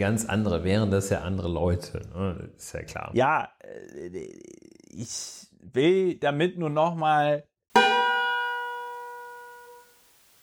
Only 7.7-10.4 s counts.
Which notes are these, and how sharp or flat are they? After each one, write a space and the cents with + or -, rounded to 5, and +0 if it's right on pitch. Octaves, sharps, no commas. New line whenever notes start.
B4 -35 G5 +0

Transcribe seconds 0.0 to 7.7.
ganz andere, wären das ja andere Leute, ne? ist ja klar. Ja, äh, ich will damit nur noch mal,